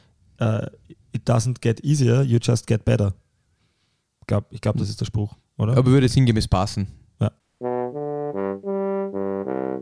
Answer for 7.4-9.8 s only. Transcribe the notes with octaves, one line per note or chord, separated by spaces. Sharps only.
B2
D3
G2
G3
G2
C2